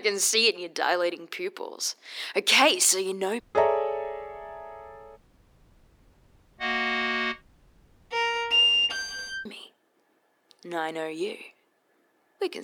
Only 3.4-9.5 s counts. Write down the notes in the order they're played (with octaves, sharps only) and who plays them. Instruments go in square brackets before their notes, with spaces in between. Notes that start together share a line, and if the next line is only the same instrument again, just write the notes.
[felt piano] G#4 A4 C#5 D5 E5 A#5
[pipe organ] A#3 F#4 D#5 F#5
[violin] A#4
F7
G6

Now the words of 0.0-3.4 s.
can see it in your dilating pupils. Okay, so you know